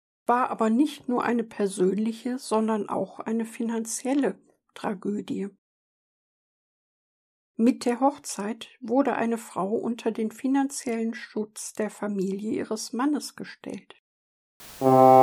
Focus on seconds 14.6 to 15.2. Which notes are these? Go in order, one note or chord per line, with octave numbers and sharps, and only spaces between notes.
C3